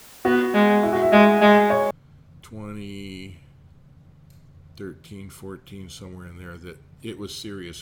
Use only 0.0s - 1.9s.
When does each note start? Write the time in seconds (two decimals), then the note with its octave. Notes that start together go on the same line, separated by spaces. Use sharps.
0.25 B3 F#4
0.54 G#3
0.83 E4
0.93 F#4
1.03 E5
1.12 G#3 D#5
1.41 G#3
1.70 C#5